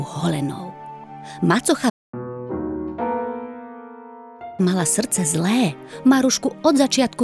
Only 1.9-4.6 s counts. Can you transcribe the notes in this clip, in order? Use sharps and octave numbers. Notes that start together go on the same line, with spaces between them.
B2
D#2 D#3 F#3 G3
A#3 B3 A4 A#4
F5